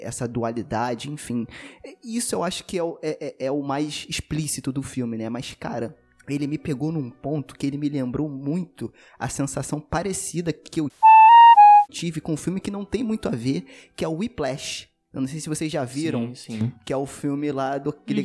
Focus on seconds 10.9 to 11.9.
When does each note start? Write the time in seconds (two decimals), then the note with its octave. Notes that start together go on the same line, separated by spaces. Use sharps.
11.03 A5
11.29 A#5
11.56 G#5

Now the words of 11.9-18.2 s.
tive com um filme que não tem muito a ver, que é o Whiplash. Eu não sei se vocês já viram, sim, sim. que é o filme lá do aquele uhum.